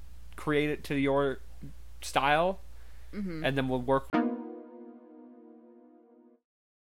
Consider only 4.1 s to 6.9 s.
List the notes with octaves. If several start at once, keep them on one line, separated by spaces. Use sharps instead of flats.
A#3 B3 D#4 F4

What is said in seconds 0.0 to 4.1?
create it to your style, Mm-hmm. and then we'll work.